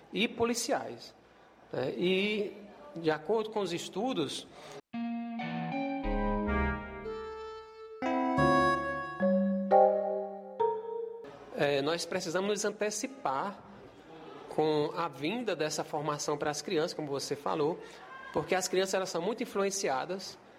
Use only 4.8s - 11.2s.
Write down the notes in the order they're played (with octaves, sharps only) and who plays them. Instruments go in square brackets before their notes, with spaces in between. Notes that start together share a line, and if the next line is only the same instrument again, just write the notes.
[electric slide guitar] A#3
E3 D5 F#5
[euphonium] C#4 [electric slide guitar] G5
[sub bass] D1 [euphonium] G#3 [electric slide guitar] D#4 [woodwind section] C5 G5 B5
[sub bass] C#2 [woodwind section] C3 E3 A#3
[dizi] A4
[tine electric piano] C4 E4 [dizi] F#5
[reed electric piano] D2 F4 [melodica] C#5
[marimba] G3 C#5
G4 C5 D5 D#5 G5 G#5
A4 A#4 A#5